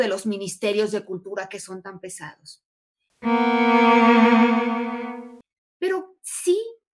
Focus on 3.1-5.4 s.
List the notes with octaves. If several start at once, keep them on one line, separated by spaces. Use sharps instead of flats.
A#3 B3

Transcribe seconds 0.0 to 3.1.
De los ministerios de cultura que son tan pesados.